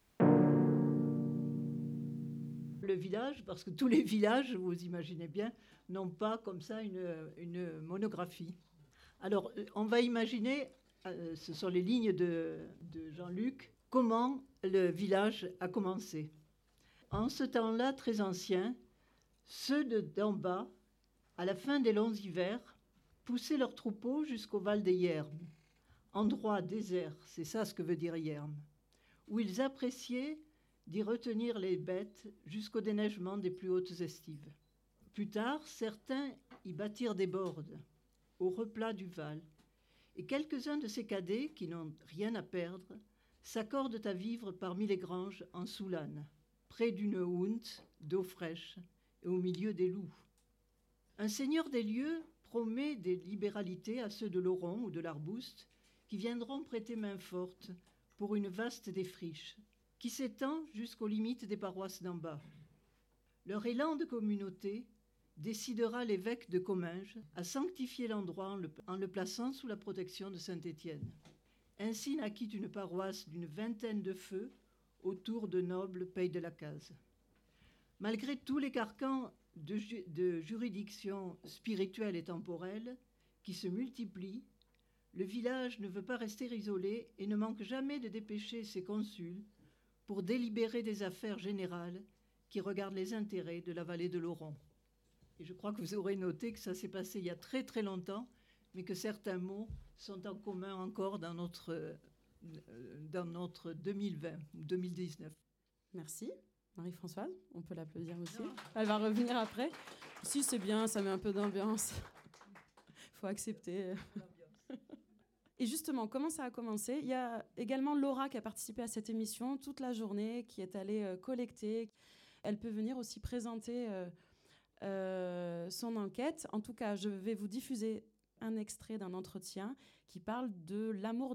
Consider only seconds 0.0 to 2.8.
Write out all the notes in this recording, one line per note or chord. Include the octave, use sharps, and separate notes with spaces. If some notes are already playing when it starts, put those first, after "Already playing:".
A#2 D3 F3 F#3 A#3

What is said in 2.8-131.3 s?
le village, parce que tous les villages, vous imaginez bien, n'ont pas comme ça une, une monographie. Alors, euh, on va imaginer, euh, ce sont les lignes de, Jean-Luc, comment le village a commencé. En ce temps-là très ancien, ceux d'en bas, à la fin des longs hivers, poussaient leurs troupeaux jusqu'au val des Yermes, endroit désert, c'est ça ce que veut dire Yermes, où ils appréciaient d'y retenir les bêtes jusqu'au déneigement des plus hautes estives. Plus tard, certains y bâtirent des bordes, au replat du Val, et quelques-uns de ces cadets, qui n'ont rien à perdre, s'accordent à vivre parmi les granges en Soulane, près d'une hounte d'eau fraîche et au milieu des loups. Un seigneur des lieux promet des libéralités à ceux de l'Oron ou de l'Arbouste qui viendront prêter main forte pour une vaste défriche qui s'étend jusqu'aux limites des paroisses d'en bas. Leur élan de communauté décidera l'évêque de Comminges à sanctifier l'endroit en, le, plaçant sous la protection de Saint-Étienne. Ainsi naquit une paroisse d'une vingtaine de feux autour de nobles pays de la case. Malgré tous les carcans de, de juridiction spirituelle et temporelle qui se multiplient, le village ne veut pas rester isolé et ne manque jamais de dépêcher ses consuls pour délibérer des affaires générales qui regardent les intérêts de la vallée de l'Oron. Et je crois que vous aurez noté que ça s'est passé il y a très très longtemps, mais que certains mots sont en commun encore dans notre, euh, dans notre 2020 ou 2019. Merci. Marie-Françoise, on peut l'applaudir aussi. Elle va revenir après. Si, c'est bien, ça met un peu d'ambiance. Il faut accepter. Et justement, comment ça a commencé? Il y a également Laura qui a participé à cette émission toute la journée, qui est allée euh, collecter. Elle peut venir aussi présenter euh, son enquête. En tout cas, je vais vous diffuser un extrait d'un entretien qui parle de l'amour